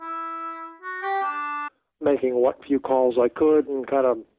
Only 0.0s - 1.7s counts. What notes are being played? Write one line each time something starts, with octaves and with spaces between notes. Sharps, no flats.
E4
F#4
G4
D4